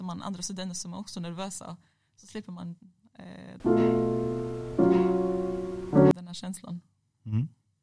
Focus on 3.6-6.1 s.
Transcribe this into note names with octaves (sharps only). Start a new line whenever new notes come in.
B2 A3 F4
F#3 C#4 F4
D3 F#3 C#4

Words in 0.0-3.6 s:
man andra studenter som är också nervösa. Så slipper man eh,